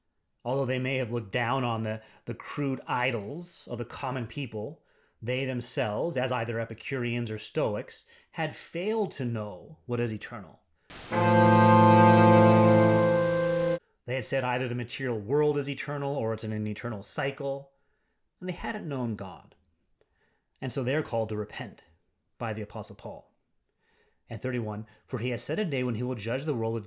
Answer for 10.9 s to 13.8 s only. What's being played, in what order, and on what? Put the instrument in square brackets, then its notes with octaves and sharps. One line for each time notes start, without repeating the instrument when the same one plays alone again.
[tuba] A2 [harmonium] E3 C5 [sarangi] F3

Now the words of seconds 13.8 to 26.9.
They had said either the material world is eternal or it's in an eternal cycle, and they hadn't known God. And so they're called to repent by the Apostle Paul. And 31, for he has set a day when he will judge the world with